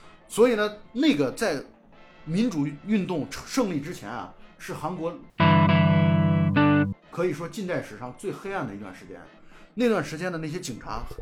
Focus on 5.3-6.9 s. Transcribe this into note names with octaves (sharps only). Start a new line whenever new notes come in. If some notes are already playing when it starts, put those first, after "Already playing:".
G2 D3 E3 E4
E3 E4
D3 D4